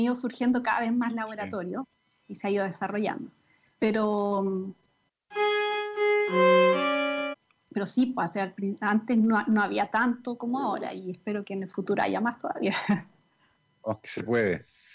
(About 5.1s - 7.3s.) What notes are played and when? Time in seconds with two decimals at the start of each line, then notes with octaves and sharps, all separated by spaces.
5.33 G#4 G#5
5.95 G#4
6.31 F#3 C5
6.75 C#4 D5